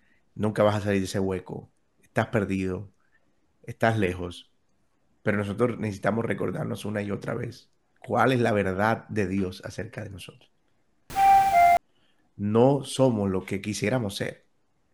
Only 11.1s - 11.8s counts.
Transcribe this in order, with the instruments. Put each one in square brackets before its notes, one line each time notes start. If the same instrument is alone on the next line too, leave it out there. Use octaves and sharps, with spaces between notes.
[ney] G5
F5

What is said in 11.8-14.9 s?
no somos lo que quisiéramos ser.